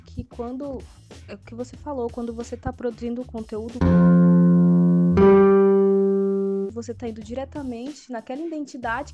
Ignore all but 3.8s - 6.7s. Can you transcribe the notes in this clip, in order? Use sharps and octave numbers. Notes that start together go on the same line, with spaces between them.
F2
G3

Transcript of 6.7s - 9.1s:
você está indo diretamente naquela identidade